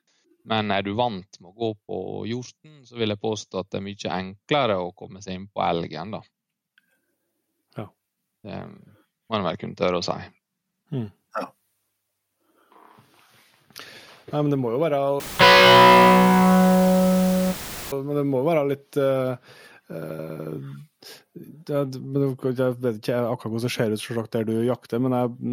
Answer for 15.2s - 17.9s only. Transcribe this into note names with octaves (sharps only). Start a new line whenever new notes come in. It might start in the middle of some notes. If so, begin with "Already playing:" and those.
F#3 B4